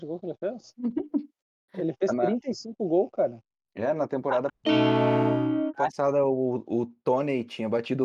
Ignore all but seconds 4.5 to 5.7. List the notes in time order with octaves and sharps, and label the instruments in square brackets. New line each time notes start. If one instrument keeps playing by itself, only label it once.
[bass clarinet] B2 [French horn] A3 [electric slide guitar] C#4 D#5 [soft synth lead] D#4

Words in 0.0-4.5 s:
de gol que ele fez? Ele fez Ah, mas- 35 gols, cara. É, na temporada